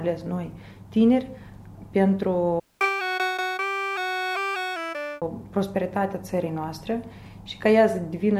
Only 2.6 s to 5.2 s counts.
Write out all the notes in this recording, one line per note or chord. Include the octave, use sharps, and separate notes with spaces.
G4
F#4
F#4
F#4
G4
F#4
G4
F#4
E4
D4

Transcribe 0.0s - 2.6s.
ales noi, tineri, pentru